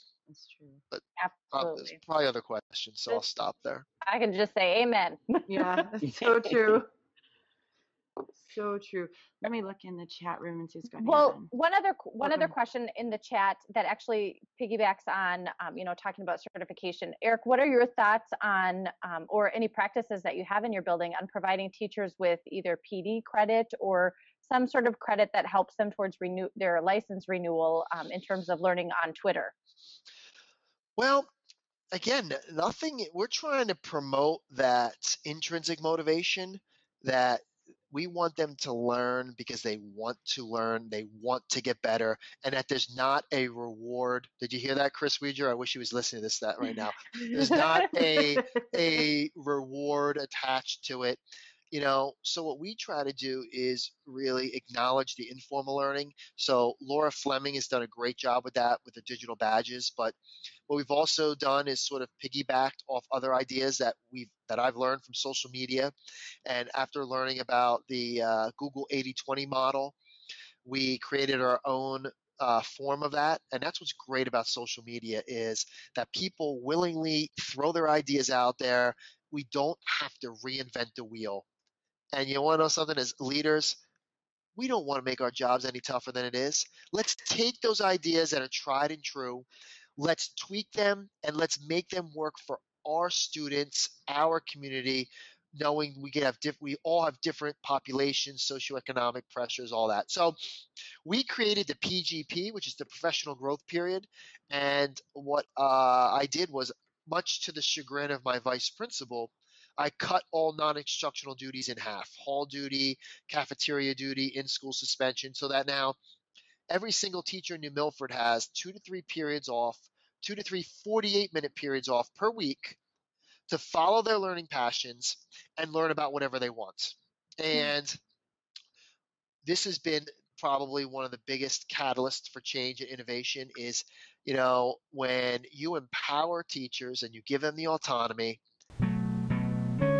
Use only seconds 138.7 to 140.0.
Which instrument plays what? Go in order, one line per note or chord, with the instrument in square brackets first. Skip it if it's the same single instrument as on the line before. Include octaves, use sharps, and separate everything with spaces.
[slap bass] B2 F#3 A3
B2 F#3 A3
[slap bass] D3 G#3 C#4 [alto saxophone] C#5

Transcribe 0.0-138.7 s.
That's true. but uh, Absolutely. there's probably other questions, so I'll stop there. I can just say amen. Yeah, that's so true. So true. Let me look in the chat room and see what's going Well, on. one other one other question in the chat that actually piggybacks on, um, you know, talking about certification. Eric, what are your thoughts on, um, or any practices that you have in your building on providing teachers with either PD credit or some sort of credit that helps them towards renew their license renewal um, in terms of learning on Twitter? Well, again, nothing. We're trying to promote that intrinsic motivation that we want them to learn because they want to learn, they want to get better, and that there's not a reward. Did you hear that, Chris Wejr? I wish he was listening to this that right now. There's not a a reward attached to it. You know, so what we try to do is really acknowledge the informal learning. So Laura Fleming has done a great job with that with the digital badges, but what we've also done is sort of piggybacked off other ideas that we've that I've learned from social media, and after learning about the uh, Google 80/20 model, we created our own uh, form of that, and that's what's great about social media is that people willingly throw their ideas out there. We don't have to reinvent the wheel. And you want to know something? As leaders, we don't want to make our jobs any tougher than it is. Let's take those ideas that are tried and true, let's tweak them, and let's make them work for our students, our community, knowing we can have diff- we all have different populations, socioeconomic pressures, all that. So we created the PGP, which is the professional growth period, and what uh, I did was, much to the chagrin of my vice principal, I cut all non-instructional duties in half: hall duty, cafeteria duty, in-school suspension, so that now every single teacher in New Milford has two to three periods off, two to three 48-minute periods off per week to follow their learning passions and learn about whatever they want. And this has been probably one of the biggest catalysts for change and innovation is, you know, when you empower teachers and you give them the autonomy,